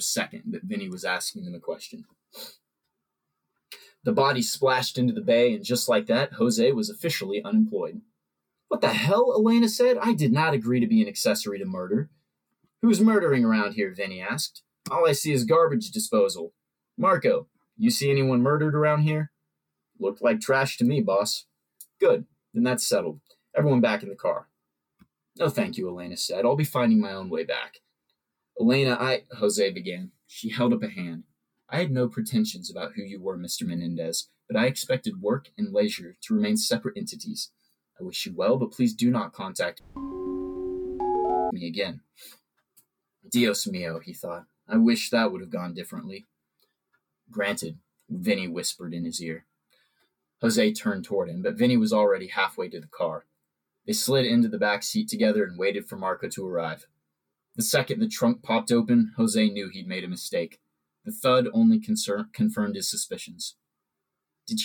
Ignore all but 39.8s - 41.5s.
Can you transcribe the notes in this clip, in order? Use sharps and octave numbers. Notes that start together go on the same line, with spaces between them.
C#4 C6
F#4
C#4
C#4
F#4
C#4
C4
F#4 G#5
A4 G#5
E5
C4 F#5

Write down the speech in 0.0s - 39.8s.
a second that Vinny was asking them a question. The body splashed into the bay, and just like that, Jose was officially unemployed. What the hell? Elena said. I did not agree to be an accessory to murder. Who's murdering around here? Vinny asked. All I see is garbage disposal. Marco, you see anyone murdered around here? Looked like trash to me, boss. Good. Then that's settled. Everyone back in the car. No, thank you, Elena said. I'll be finding my own way back. Elena, I. Jose began. She held up a hand. I had no pretensions about who you were, Mr. Menendez, but I expected work and leisure to remain separate entities. I wish you well, but please do not contact